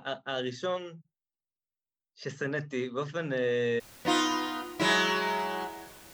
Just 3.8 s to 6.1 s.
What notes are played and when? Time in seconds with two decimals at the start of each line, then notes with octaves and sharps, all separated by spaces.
4.05 B3 D#4 F4
4.80 F#3 G#3 E4